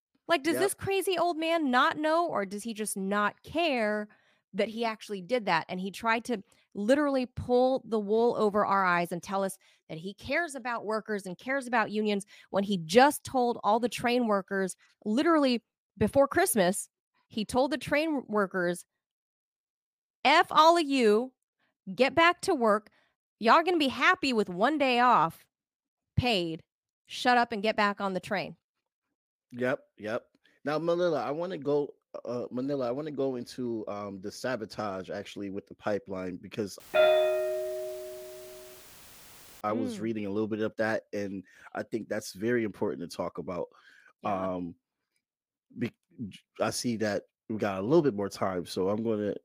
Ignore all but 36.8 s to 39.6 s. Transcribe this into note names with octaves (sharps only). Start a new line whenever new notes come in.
F#4 D#5 F5